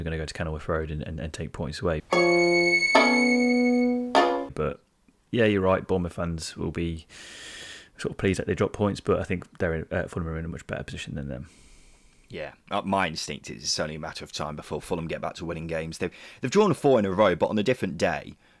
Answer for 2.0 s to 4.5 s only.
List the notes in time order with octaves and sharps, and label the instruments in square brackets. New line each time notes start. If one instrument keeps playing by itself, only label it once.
[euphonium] F3 [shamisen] C#5 [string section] C#7
[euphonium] B3 [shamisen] C#4 E4 A4
[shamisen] C#4 F4 B4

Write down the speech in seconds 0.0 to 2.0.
going to go to Kenilworth Road and, and, and, take points away.